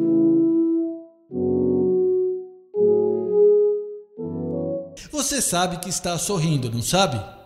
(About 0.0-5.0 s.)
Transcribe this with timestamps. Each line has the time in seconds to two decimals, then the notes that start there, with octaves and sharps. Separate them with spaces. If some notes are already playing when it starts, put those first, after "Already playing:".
Already playing: C#3 E3 A3 E4
1.32 F#2 C#3 F#3 B3 D4 F#4
2.76 A2 F#3 A3 G#4
4.18 F#2 E3 B3 A4
4.54 C#5